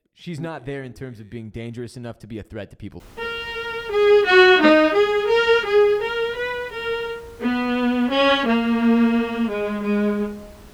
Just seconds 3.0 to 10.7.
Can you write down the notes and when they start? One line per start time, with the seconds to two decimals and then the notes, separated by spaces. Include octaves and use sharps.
3.18 A#4
3.88 G#4
4.24 F#4
4.59 D#4
4.93 G#4
5.28 A#4
5.64 G#4
5.99 A#4
6.34 B4
6.69 A#4
7.40 B3
8.09 C#4
8.44 A#3
9.50 G#3
9.85 G#3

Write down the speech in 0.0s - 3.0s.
She's not there in terms of being dangerous enough to be a threat to people